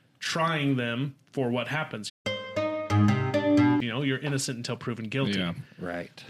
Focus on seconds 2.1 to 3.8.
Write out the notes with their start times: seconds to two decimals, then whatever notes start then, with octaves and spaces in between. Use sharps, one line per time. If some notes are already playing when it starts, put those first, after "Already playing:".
2.26 C5
2.56 D#4
2.90 G#2
3.08 C3
3.34 D4
3.57 B2